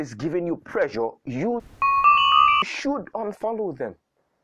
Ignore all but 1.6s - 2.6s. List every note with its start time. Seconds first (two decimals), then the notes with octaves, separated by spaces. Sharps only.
1.82 C#6
2.04 D6
2.17 F#7
2.32 D#6
2.48 D7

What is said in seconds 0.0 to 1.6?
is giving you pressure, you